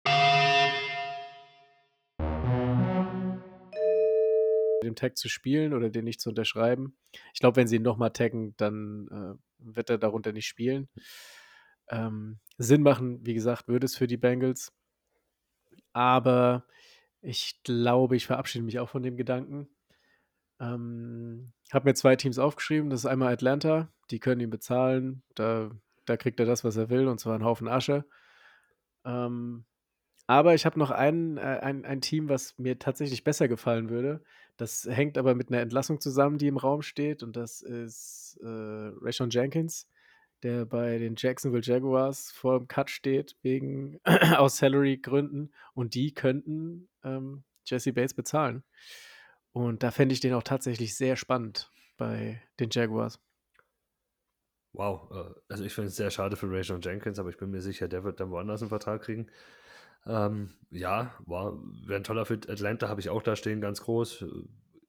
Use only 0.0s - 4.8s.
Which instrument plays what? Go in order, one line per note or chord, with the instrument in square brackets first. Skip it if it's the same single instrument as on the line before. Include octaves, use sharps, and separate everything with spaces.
[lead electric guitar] G#4 F5
[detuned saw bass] D#2
B2
F#3
[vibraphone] A4 D#5